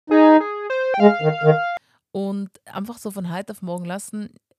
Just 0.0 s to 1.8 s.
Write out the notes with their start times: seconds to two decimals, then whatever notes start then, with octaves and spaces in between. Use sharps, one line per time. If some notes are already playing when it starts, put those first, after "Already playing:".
0.10 D#4 G#4
0.40 G#4
0.70 C5
0.94 G5
1.00 G#3 F5
1.22 D#3
1.44 D#3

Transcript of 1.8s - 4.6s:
Und einfach so von heute auf morgen lassen,